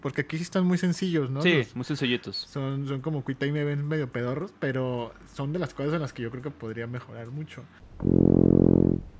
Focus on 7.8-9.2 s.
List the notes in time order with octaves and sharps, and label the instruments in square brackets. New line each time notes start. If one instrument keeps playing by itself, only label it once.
[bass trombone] F1